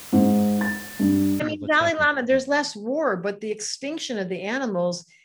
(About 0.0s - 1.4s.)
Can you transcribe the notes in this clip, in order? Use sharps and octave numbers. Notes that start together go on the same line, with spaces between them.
G#2
A6
G2